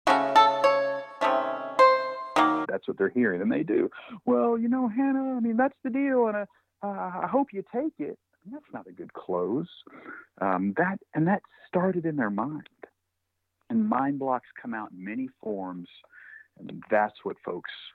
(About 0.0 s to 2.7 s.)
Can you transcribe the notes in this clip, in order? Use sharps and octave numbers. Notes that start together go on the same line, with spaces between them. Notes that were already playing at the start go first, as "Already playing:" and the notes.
C#3 A3 C#4 F#4
A4
C#5
C3 D#3 A3 C#4
C5
D#3 F#3 A#3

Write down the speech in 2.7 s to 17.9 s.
That's what they're hearing. And they do. Well, you know, Hanna, I mean, that's the deal. And uh, uh, I hope you take it. that's not a good close. Um, that and that started in their mind. And mind blocks come out in many forms and that's what folks